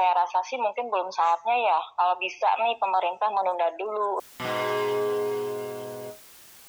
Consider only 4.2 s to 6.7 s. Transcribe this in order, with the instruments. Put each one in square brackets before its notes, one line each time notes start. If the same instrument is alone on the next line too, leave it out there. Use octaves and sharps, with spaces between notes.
[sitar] G#2 B2